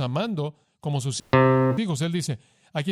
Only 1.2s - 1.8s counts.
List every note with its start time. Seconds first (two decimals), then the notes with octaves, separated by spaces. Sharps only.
1.33 C3